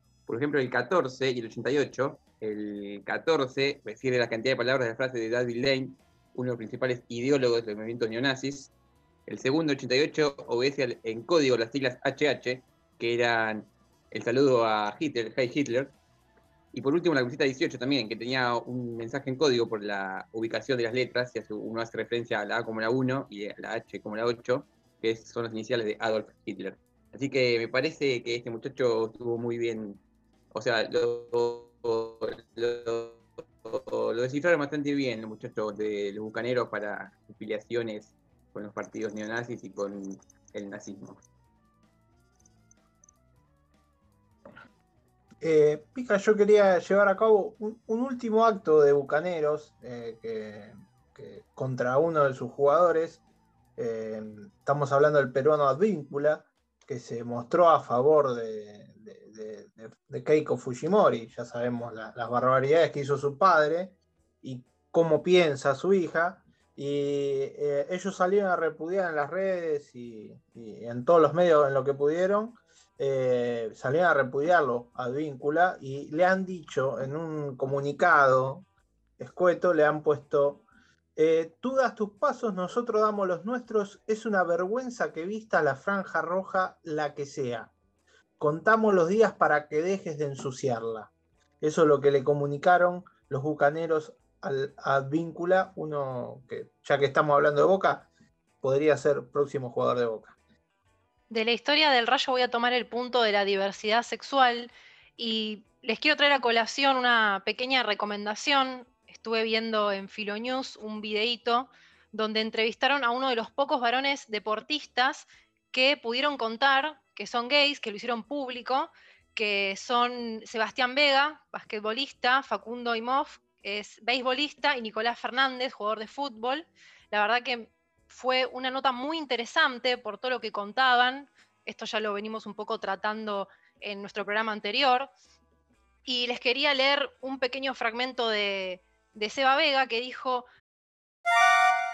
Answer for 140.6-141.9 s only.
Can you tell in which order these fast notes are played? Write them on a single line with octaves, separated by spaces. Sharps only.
F5 A#5 D6 F#5